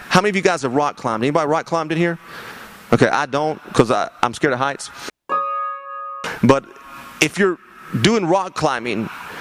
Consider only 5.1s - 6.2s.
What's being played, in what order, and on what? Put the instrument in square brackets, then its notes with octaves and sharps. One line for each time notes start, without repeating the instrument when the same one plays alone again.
[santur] C#5 D#6